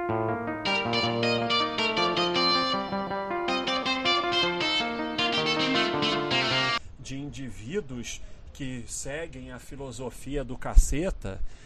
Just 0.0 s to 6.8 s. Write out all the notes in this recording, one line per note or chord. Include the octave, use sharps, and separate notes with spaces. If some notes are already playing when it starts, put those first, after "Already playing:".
Already playing: F4
A2
A#3
D#4
G3 A#4
A#2
D5
A#2
A#3 D#5
A#3
D5
D#4
A3 A#4
F3 D5
F3 D#5
C4 D5
C4
G3
G3
G3
F4
C4 D#5
C4 D5
C4 C5
F4 D5
F4
C5
F3
D#4 A4
A#3
D#4
A#3 F4
G4
D#3
A4
C4 D#4
A3 F4
D3
A3
F4
C3 A#3
A3
C3 A#3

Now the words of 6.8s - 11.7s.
de indivíduos que seguem a filosofia do caceta,